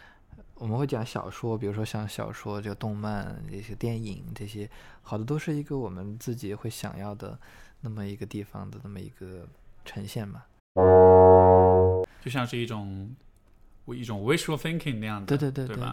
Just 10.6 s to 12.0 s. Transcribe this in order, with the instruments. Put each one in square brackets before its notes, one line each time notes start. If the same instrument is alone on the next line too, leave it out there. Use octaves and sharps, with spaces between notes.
[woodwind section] F#2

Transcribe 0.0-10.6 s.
我们会讲小说，比如说像小说、这个动漫、这些电影这些，好的都是一个我们自己会想要的那么一个地方的那么一个呈现嘛。